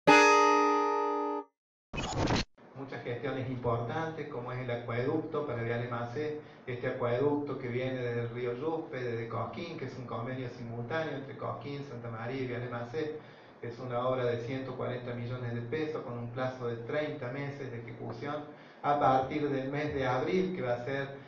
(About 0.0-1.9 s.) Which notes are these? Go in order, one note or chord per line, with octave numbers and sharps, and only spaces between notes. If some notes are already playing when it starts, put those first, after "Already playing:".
D4 G#4 A#4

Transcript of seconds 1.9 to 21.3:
Muchas gestiones importantes, como es el acueducto para el Alemacé, este acueducto que viene desde el río Yuspe, desde Cosquín, que es un convenio simultáneo entre Cosquín, Santa María y Alemacé, es una obra de 140 millones de pesos con un plazo de 30 meses de ejecución a partir del mes de abril, que va a ser